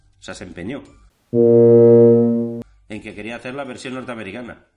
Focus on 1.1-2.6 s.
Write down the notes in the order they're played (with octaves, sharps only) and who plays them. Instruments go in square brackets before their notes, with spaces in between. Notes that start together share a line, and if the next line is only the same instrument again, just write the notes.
[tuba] A#2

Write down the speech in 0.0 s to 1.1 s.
O sea, se empeñó